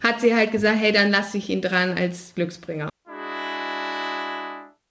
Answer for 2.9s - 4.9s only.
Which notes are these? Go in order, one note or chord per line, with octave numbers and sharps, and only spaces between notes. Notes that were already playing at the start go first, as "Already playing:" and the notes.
G#3 D4 E4 F#4 G#4